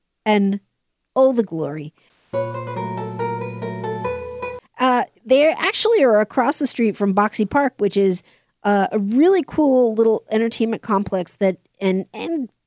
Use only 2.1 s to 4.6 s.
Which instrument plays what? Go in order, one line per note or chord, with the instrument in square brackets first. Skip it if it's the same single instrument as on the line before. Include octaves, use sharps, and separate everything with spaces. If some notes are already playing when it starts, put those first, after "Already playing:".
[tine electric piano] A#2 [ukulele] B4 C#5
[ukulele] C5
B4
[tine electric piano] F#3 A3 [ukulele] A#4
[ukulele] A4
[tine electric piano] A#2 [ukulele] A#4
[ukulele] B4
[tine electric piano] F#3 A3 [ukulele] A#4
[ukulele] A4
[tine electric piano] E2 [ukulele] B4
[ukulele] B4